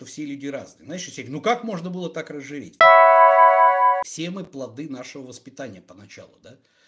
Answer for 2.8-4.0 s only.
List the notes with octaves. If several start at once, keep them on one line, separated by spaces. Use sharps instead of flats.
C#5 E5 F#5 B5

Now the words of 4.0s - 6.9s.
Все мы плоды нашего воспитания поначалу, да?